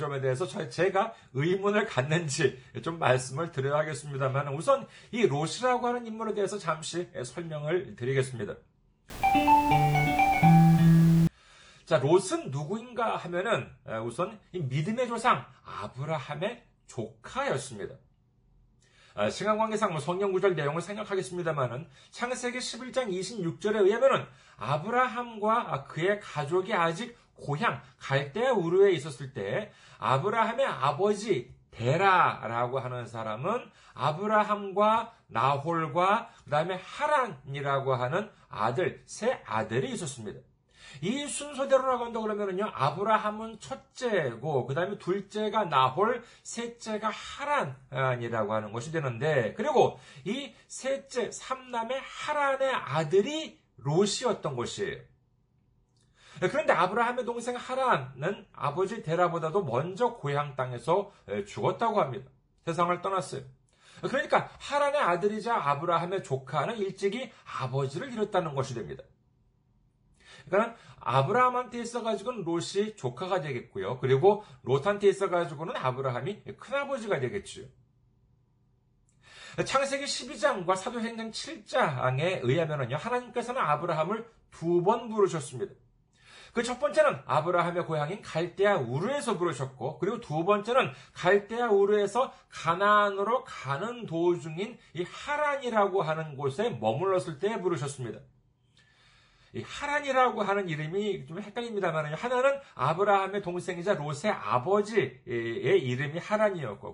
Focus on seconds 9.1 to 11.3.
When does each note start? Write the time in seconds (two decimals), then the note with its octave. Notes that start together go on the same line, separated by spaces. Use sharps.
9.23 G5
9.35 D4
9.48 A5
9.71 D3 G5
9.95 F#5
10.07 D4
10.19 G5
10.34 F#5
10.42 E3 G5
10.79 E3